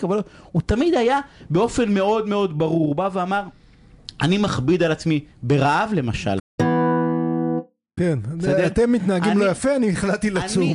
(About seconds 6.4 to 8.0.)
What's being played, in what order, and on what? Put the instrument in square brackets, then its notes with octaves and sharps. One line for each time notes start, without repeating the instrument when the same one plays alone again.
[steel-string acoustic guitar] E3 B3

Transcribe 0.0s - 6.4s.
אבל הוא תמיד היה באופן מאוד מאוד ברור, הוא בא ואמר, אני מכביד על עצמי ברעב למשל.